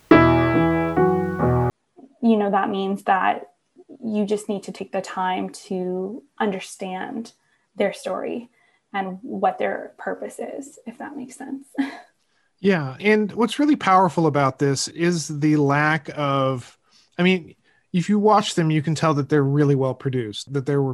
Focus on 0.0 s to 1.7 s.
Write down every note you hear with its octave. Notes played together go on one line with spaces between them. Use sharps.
E2 B2 E4
E2 E3
F#2 E3 F#4
E2 B2